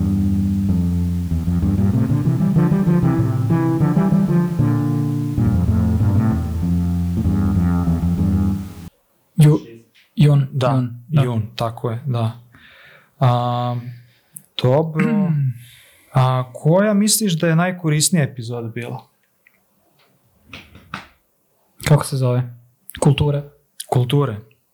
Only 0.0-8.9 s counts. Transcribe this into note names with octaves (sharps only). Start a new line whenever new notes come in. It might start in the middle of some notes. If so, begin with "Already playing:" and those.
Already playing: E2 G2
F2
E2
F2
E2 G2
G2 A#2
A2 C3
A#2 D3
C3 E3
E3 G3
D3 F3
E3 G3
D3 F3
C3 E3
A2 C3
C3 E3
D3 F3
E3 G3
E3 G3
D3 F3
A#2 D3
G2 A#2
E2
F2
F2 A2
G2 A#2
A2 C3
E2
F2
A2
E2 G2
F2
E2
F2
E2 G2